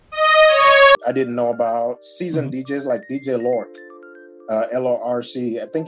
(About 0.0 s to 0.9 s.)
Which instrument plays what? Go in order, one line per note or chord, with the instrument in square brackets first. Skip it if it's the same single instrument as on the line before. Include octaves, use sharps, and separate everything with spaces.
[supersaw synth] D#5
C#5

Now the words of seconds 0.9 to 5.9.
I didn't know about, seasoned DJs like DJ Lork, uh, L O R C. I think